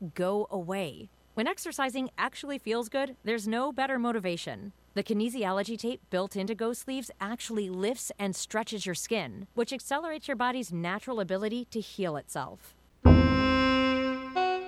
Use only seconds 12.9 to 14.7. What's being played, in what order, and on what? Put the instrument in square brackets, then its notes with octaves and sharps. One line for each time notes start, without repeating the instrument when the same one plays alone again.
[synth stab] G#1 E2 [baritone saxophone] C4
[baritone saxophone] F#4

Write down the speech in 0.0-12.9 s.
go away. When exercising actually feels good, there's no better motivation. The kinesiology tape built into Go Sleeves actually lifts and stretches your skin, which accelerates your body's natural ability to heal itself.